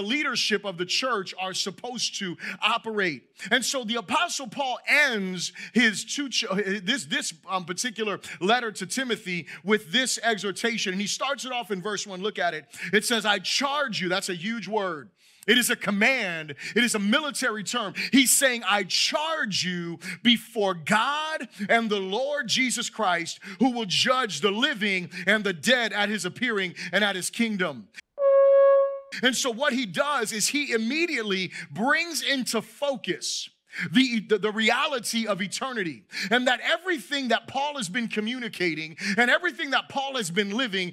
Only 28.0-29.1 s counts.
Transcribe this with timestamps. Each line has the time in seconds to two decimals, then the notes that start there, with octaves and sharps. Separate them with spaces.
28.19 C#5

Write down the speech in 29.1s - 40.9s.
And so what he does is he immediately brings into focus the, the, the, reality of eternity. And that everything that Paul has been communicating and everything that Paul has been living,